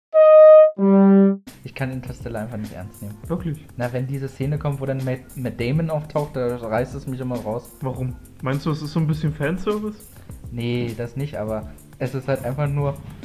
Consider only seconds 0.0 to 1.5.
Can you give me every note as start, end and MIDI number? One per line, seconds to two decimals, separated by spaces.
0.15 0.64 75
0.79 1.28 55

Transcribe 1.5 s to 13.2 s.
Ich kann Interstellar einfach nicht ernst nehmen. Wirklich. Na, wenn diese Szene kommt, wo dann Matt, Matt Damon auftaucht, da reißt es mich immer raus. Warum? Meinst du, es ist so ein bisschen Fanservice? Nee, das nicht, aber es ist halt einfach nur.